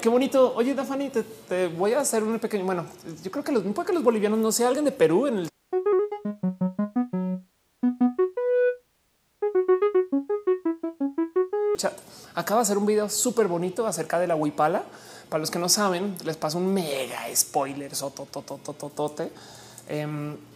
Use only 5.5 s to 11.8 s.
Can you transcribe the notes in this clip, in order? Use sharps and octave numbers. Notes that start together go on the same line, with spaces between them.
F#4
G#4
F#4
G#4
G#4
G#3
F#3
F#3
G#3
B3
F#3
B3
B3
F#4
B4
G#4
F#4
F#4
G#4
F#4
C#4
G#4
F#4
E4
E4
C#4
E4
F#4
G#4